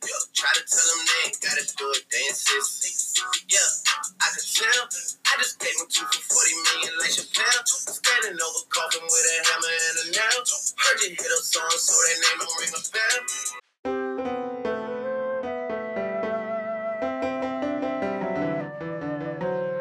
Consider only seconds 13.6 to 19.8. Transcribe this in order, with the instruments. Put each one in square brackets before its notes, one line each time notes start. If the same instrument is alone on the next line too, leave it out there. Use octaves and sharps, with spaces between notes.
[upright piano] C4 [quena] G4
[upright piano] C4 [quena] B4
[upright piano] B3 [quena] A4
[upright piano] A3 [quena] B4
[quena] A4
B4
C5
[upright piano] B3 [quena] E5
[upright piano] A3
G3
A3
C4
C4
C4
D4
[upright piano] C4 [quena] E5
[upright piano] G3
[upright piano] F#3 [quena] E5
[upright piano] D3
E3
[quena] D5
[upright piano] E3
D3
E3
[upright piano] F#3 [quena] C5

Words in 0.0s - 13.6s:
Yeah. Try to tell them they ain't gotta do it, they insist. Yeah, I can tell. I just paid them two for 40 million like Chappelle. Standing over coffin with a hammer and a nail. Heard you hit a song, so that name don't ring a bell.